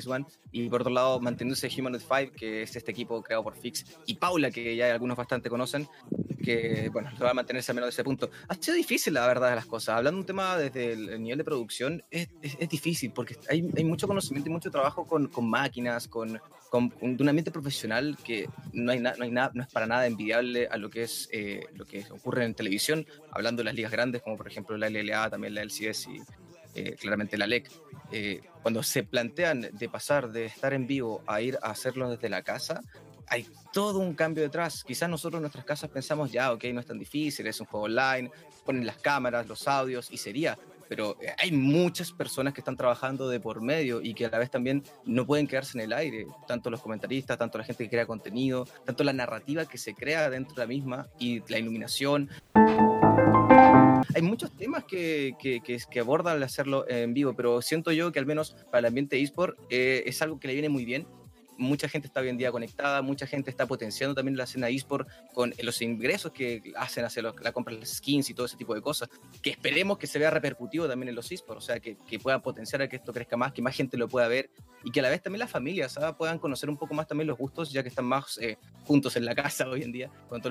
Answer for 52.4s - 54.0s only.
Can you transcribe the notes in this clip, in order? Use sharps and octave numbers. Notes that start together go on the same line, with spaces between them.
A3 A5
A3 A5
A1 A5
C5
A1
C6
C4 A5
G5
A5
C3